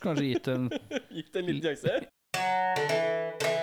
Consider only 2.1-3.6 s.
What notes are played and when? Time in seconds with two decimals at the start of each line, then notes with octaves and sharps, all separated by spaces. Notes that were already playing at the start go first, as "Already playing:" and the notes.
2.34 F#3
2.76 D3
2.89 E3
3.40 D3
3.44 E3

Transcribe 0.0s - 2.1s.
Kanskje gitt en, gitt en liten sjanse?